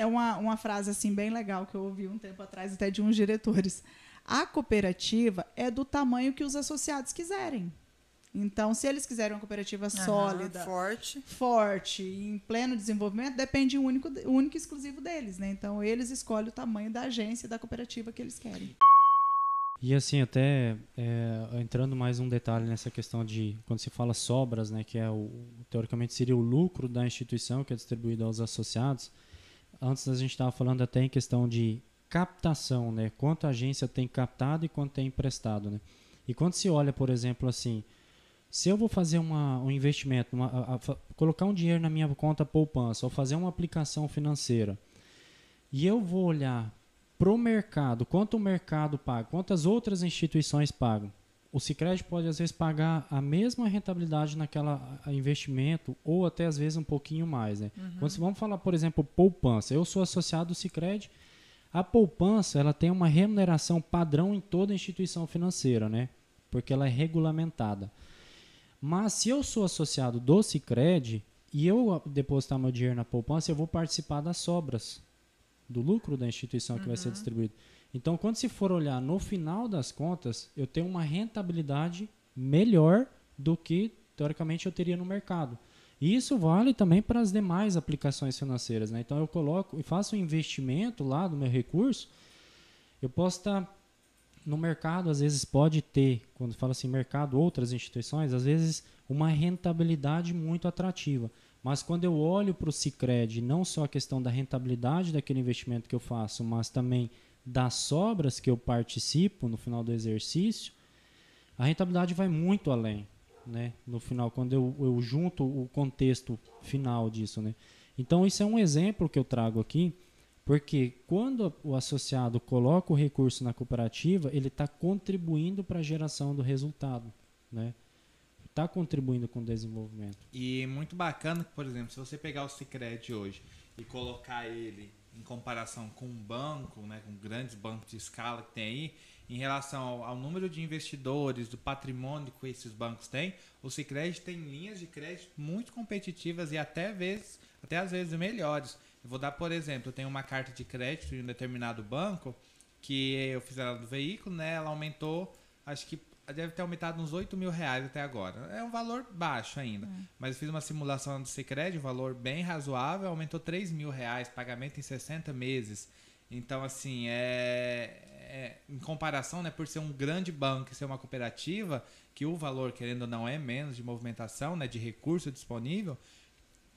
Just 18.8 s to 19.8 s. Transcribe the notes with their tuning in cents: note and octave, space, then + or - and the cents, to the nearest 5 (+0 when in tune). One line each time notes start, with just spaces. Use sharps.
C#6 -5